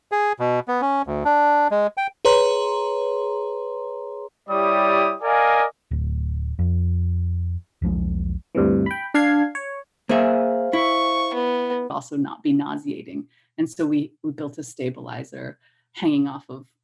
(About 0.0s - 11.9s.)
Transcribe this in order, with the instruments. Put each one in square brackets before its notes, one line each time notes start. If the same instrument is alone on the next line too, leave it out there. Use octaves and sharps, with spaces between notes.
[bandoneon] G#4
B2
B3
C#4
D2
D4
G#3
G5
[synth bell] G#4 B4 C#5 A#5 C6
[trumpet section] G3 E4 G4 C#5 D5 D#6
A#4 D5 D#5 F5 G#5
[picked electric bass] D1
F2
E1 B1 F3 G#3
[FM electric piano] D2 G2 C3 E3
G5 B5
D4 F5 G#6 C7
C#5
[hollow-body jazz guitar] A#3 G#4 E5 [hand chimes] C5 F5
[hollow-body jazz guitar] E4 [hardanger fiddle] C#6
[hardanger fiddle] B3